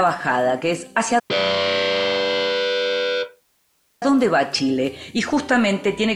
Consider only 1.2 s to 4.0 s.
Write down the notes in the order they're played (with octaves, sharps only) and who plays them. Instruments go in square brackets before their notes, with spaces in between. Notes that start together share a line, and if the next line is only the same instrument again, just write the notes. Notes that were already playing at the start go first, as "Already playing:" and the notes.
[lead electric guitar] B4 D5